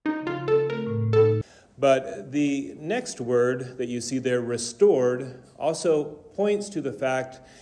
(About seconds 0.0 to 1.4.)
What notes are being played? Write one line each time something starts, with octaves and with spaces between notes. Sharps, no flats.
F3 D#4
C#3 F4
C#3
A4
C4
A3 A#4
A2
A2
A4
D#4